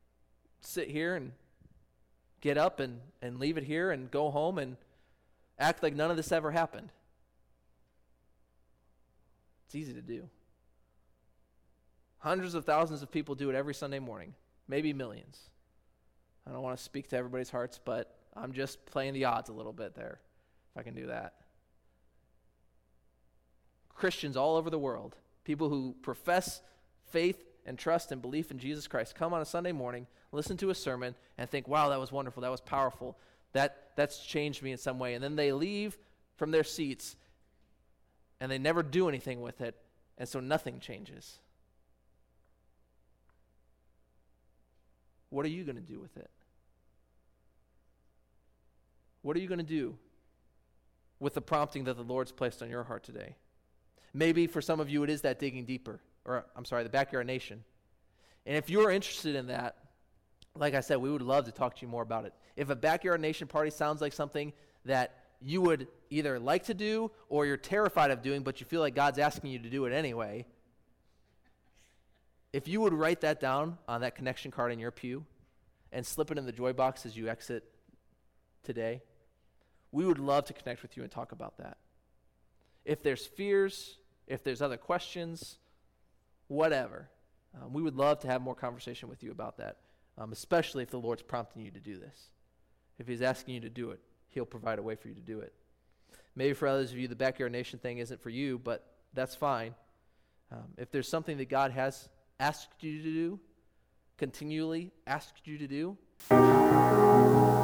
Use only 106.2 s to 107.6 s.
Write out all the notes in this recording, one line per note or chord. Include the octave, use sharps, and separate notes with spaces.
B2 D#4 G4
B1
B1
G#3
B2
B1